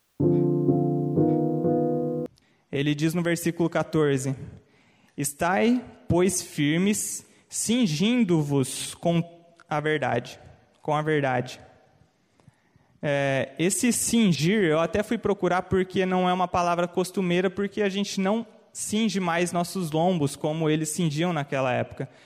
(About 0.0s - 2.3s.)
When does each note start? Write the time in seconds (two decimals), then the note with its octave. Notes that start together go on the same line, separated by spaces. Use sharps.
0.20 D3 F3 C4 F4
0.68 D3 F3 C4 F4
1.16 D#3 B3 F4
1.64 D#3 B3 F4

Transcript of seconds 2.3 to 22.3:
Ele diz no versículo 14: Estai, pois, firmes, cingindo-vos com a verdade. Com a verdade. É, esse cingir, eu até fui procurar porque não é uma palavra costumeira, porque a gente não cinge mais nossos lombos como eles cingiam naquela época.